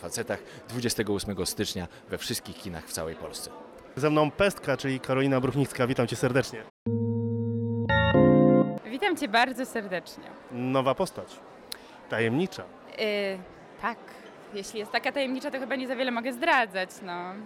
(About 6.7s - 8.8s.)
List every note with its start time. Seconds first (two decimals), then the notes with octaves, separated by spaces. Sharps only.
6.86 A2 A#3
7.89 E2 A2 C#5 A5 F6 A#6
8.14 D3 G#3 C4 F4 C5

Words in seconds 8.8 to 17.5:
Witam Cię bardzo serdecznie. Nowa postać. Tajemnicza. Yy, tak, jeśli jest taka tajemnicza, to chyba nie za wiele mogę zdradzać, no.